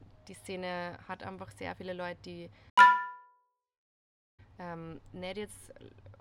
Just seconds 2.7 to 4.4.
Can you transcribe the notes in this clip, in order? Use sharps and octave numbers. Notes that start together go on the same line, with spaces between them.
B5 F6 A6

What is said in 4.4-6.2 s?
ähm, nicht jetzt